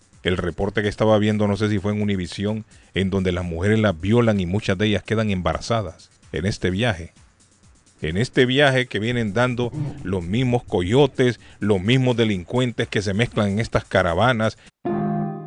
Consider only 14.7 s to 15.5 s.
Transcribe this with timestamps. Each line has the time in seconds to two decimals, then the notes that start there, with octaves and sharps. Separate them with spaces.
14.86 F4
14.89 G#3
14.91 D#3
14.94 G4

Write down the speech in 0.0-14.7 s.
El reporte que estaba viendo, no sé si fue en Univisión, en donde las mujeres las violan y muchas de ellas quedan embarazadas en este viaje. En este viaje que vienen dando los mismos coyotes, los mismos delincuentes que se mezclan en estas caravanas.